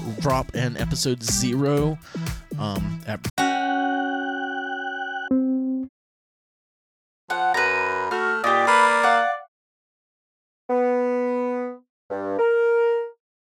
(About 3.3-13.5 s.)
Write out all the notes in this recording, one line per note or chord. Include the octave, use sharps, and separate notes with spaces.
C#4 F#4 G5 F#6
C4
F3 F#5
F#2 B4 A#5
A3 F#4 F6
A#2 D#4 G4 D5
A#3 B4
F5 F#5 D6
B3
G2
A#4